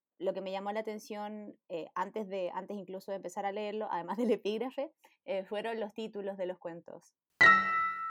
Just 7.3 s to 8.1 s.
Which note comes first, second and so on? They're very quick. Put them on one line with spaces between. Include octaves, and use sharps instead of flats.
B6 A#6 E6